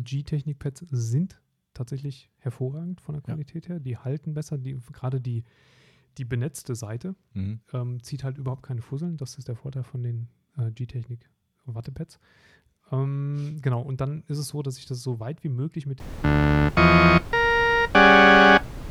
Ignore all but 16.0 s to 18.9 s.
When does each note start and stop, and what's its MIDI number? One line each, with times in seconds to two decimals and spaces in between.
16.24 16.68 38
16.77 17.17 40
16.77 17.17 53
16.77 17.17 75
16.77 17.17 85
17.33 17.85 70
17.95 18.57 55
17.95 18.57 61
17.95 18.57 68
17.95 18.57 74
17.95 18.57 78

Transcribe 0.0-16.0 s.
G-Technik-Pads sind tatsächlich hervorragend von der Qualität her. Die halten besser, die, gerade die, die benetzte Seite Mhm. ähm, zieht halt überhaupt keine Fusseln. Das ist der Vorteil von den äh, G-Technik Wattepads. Ähm, genau, und dann ist es so, dass ich das so weit wie möglich mit